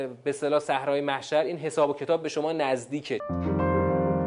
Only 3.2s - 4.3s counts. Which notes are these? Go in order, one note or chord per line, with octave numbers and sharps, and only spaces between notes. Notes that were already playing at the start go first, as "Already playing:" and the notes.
Already playing: D5 D6
F2
D#3 G3
F2 C5 C6
D#3 G3
F2
D#3 G3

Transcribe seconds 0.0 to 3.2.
اصطلاح صحرای محشر این حساب و کتاب به شما نزدیکه؟